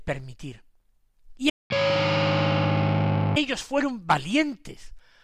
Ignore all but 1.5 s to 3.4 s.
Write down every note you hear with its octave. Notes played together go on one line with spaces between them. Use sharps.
G#2 D#3 C#5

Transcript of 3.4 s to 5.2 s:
ellos fueron valientes